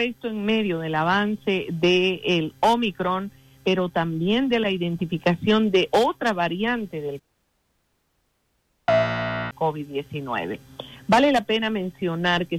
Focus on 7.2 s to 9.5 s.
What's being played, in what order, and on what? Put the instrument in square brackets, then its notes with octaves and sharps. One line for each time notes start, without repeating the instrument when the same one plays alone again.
[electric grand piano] A#1 [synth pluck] E5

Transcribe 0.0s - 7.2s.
esto en medio del avance del Omicron pero también de la identificación de otra variante del